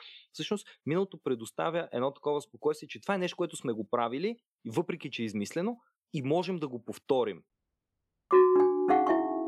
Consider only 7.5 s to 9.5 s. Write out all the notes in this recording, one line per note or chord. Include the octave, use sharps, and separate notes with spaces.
F#4 D6
D4 G#5
C#4 D#4 G#4 F5 F#5 C#6
E4 E5 G#5 C#6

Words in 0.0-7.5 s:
Всъщност, миналото предоставя едно такова спокойствие, че това е нещо, което сме го правили, въпреки че е измислено, и можем да го повторим.